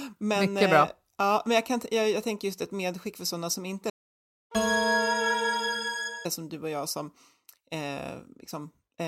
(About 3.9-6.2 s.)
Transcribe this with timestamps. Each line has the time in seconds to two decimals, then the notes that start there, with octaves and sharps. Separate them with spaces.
4.55 A3 A#4 G#6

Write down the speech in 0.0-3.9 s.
Men, Mycket bra. Eh, ja, men jag, kan, jag, jag tänker just ett medskick för sådana som inte